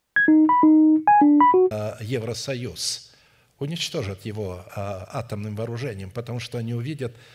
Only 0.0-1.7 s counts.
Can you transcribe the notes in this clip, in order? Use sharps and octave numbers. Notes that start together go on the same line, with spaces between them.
G#6
D#4
B5
D#4
G#5
D4
B5
F#4